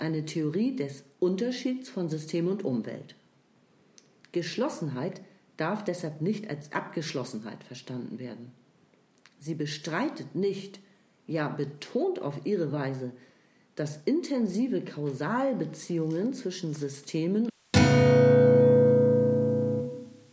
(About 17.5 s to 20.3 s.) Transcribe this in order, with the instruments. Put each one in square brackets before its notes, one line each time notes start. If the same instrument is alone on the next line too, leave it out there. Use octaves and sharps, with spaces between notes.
[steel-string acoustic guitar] A2 C#3 B3 D#4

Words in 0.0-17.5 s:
eine Theorie des Unterschieds von System und Umwelt. Geschlossenheit darf deshalb nicht als Abgeschlossenheit verstanden werden. Sie bestreitet nicht, ja betont auf ihre Weise, dass intensive Kausalbeziehungen zwischen Systemen